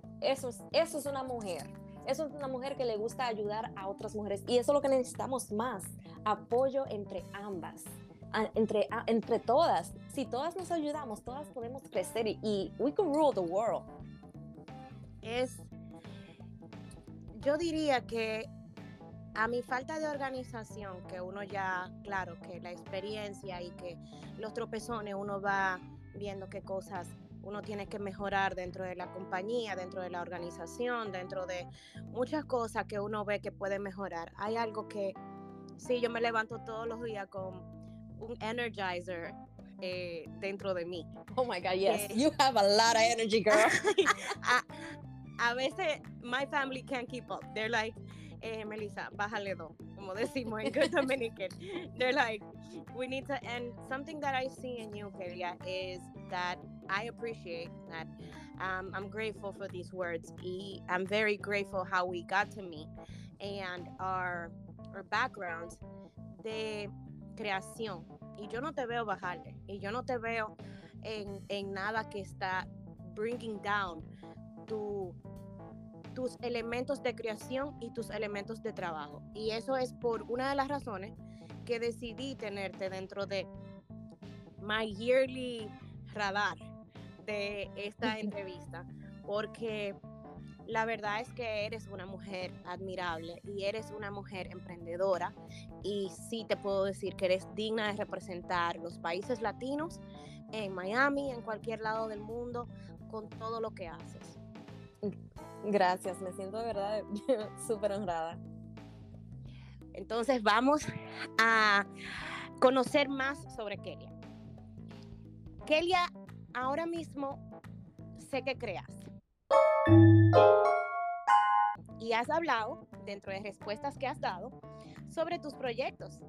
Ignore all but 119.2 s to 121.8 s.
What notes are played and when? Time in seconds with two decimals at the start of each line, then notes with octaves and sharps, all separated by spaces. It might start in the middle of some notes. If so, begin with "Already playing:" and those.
119.51 C#5 D#5 E5 A5 C#6
119.86 G#2 E4 A6
120.33 G#4 A4 C5 D#5 F5
120.65 F5 C#6
121.28 G#5 A#5 C6 F#6